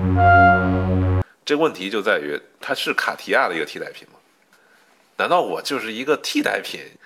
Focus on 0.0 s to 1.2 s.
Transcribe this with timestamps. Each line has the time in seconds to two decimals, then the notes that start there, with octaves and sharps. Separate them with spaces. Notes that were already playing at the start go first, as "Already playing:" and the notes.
Already playing: F#2
0.18 F5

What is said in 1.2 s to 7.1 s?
这问题就在于他是卡提亚的一个替代品吗？难道我就是一个替代品？